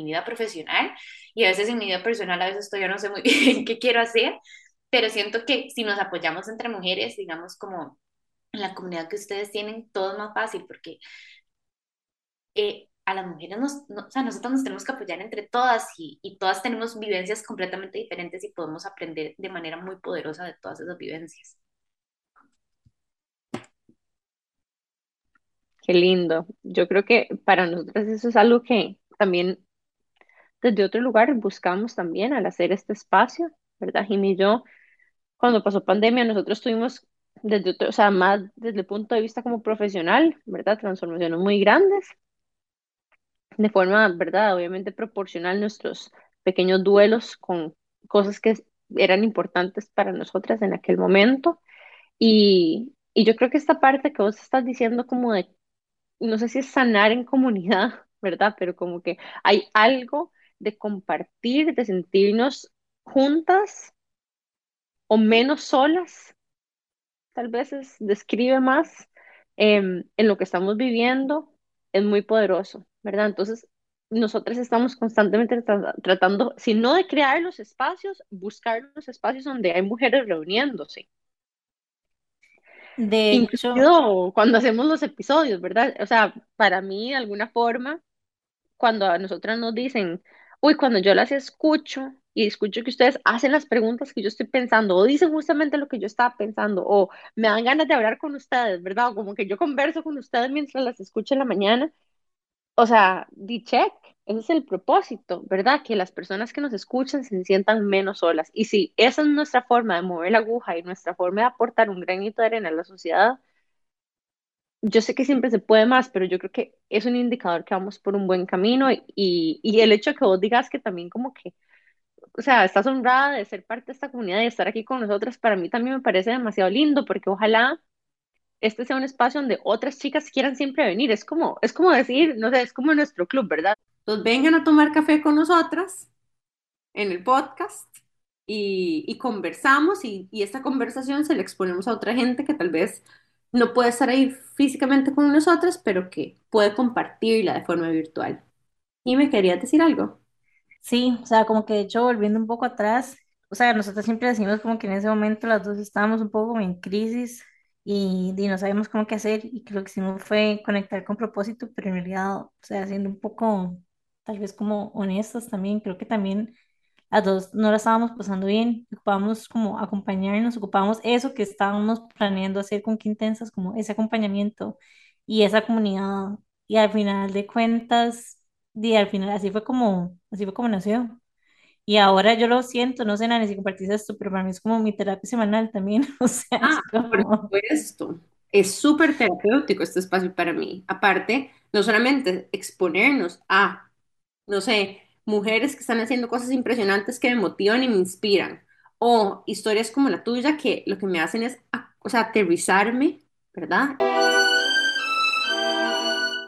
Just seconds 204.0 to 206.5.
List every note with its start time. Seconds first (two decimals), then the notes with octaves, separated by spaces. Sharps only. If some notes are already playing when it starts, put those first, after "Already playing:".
Already playing: B3 E4 G4
204.18 F#6
204.61 G6
205.03 E6
205.46 A#3 E4 G4 G6
205.89 F#6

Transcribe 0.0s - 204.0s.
vida profesional y a veces en mi vida personal a veces todavía no sé muy bien qué quiero hacer, pero siento que si nos apoyamos entre mujeres, digamos como en la comunidad que ustedes tienen, todo es más fácil porque eh, a las mujeres nos, o sea, nosotros nos tenemos que apoyar entre todas y, y, todas tenemos vivencias completamente diferentes y podemos aprender de manera muy poderosa de todas esas vivencias. Qué lindo. Yo creo que para nosotros eso es algo que también desde otro lugar buscamos también al hacer este espacio, ¿verdad? Jimmy y yo, cuando pasó pandemia, nosotros tuvimos desde otro, o sea, más desde el punto de vista como profesional, ¿verdad? Transformaciones muy grandes de forma, ¿verdad? Obviamente proporcional nuestros pequeños duelos con cosas que eran importantes para nosotras en aquel momento. Y, y yo creo que esta parte que vos estás diciendo como de, no sé si es sanar en comunidad, ¿verdad? Pero como que hay algo de compartir, de sentirnos juntas o menos solas, tal vez describe más em, en lo que estamos viviendo, es muy poderoso. ¿verdad? Entonces, nosotros estamos constantemente tratando, si no de crear los espacios, buscar los espacios donde hay mujeres reuniéndose. De Incluso cuando hacemos los episodios, ¿verdad? O sea, para mí, de alguna forma, cuando a nosotras nos dicen, uy, cuando yo las escucho y escucho que ustedes hacen las preguntas que yo estoy pensando o dicen justamente lo que yo estaba pensando o me dan ganas de hablar con ustedes, ¿verdad? O como que yo converso con ustedes mientras las escucho en la mañana, o sea, di check, ese es el propósito, ¿verdad? Que las personas que nos escuchan se sientan menos solas. Y si esa es nuestra forma de mover la aguja y nuestra forma de aportar un granito de arena a la sociedad, yo sé que siempre se puede más, pero yo creo que es un indicador que vamos por un buen camino y, y el hecho que vos digas que también como que, o sea, estás honrada de ser parte de esta comunidad y estar aquí con nosotras, para mí también me parece demasiado lindo, porque ojalá este sea un espacio donde otras chicas quieran siempre venir. Es como, es como decir, no sé, es como nuestro club, ¿verdad? Entonces vengan a tomar café con nosotras en el podcast y, conversamos y, esta conversación se la exponemos a otra gente que tal vez no puede estar ahí físicamente con nosotras, pero que puede compartirla de forma virtual. ¿Y me querías decir algo? Sí, o sea, como que de hecho, volviendo un poco atrás, o sea, nosotros siempre decimos como que en ese momento las dos estábamos un poco en crisis y, no sabemos cómo qué hacer y que lo que hicimos fue conectar con propósito, pero en realidad, o sea, siendo un poco, tal vez como honestos también, creo que también las dos no la estábamos pasando bien, ocupábamos como acompañarnos, ocupábamos eso que estábamos planeando hacer con Quintensas, como ese acompañamiento y esa comunidad, y al final de cuentas, y al final así fue como, así fue como nació. Y ahora yo lo siento, no sé, Nani, si compartís esto, pero para mí es como mi terapia semanal también. O sea, ah, por supuesto. Es súper terapéutico este espacio para mí. Aparte, no solamente exponernos a, no sé, mujeres que están haciendo cosas impresionantes que me motivan y me inspiran, o historias como la tuya que lo que me hacen es, o sea, aterrizarme, ¿verdad?